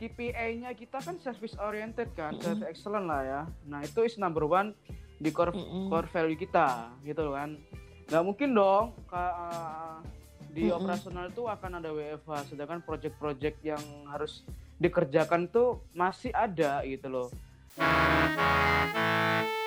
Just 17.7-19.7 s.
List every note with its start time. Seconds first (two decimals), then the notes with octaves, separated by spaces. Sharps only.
17.79 D#2 C#3 E3 C#4
18.08 D#4
18.36 E2 C#3 G#3 C#4
18.65 G#4
18.93 A2 E3 A3 A4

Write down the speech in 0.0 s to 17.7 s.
KPI-nya kita kan service oriented kan, service excellent lah ya. Nah itu is number one di core Mm-mm. core value kita, gitu loh kan. Nggak mungkin dong ka- uh, di Mm-mm. operasional itu akan ada WFH, sedangkan project-project yang harus dikerjakan tuh masih ada gitu loh.